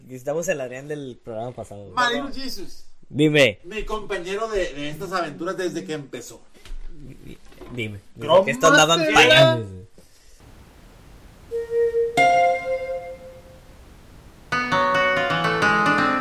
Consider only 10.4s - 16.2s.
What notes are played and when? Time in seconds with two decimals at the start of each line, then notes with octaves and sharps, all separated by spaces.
11.51 A#4
12.17 C5 F5
14.52 B3
14.72 F#3
14.94 F#4
15.17 F4
15.30 E3
15.44 A3
15.62 G#3
15.86 D4
15.98 C4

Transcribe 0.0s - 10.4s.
Estamos en la Adrián del programa pasado. güey. Marino Jesus, Dime, mi compañero de, de estas aventuras desde que empezó. dime. dime, que esto andaban payando.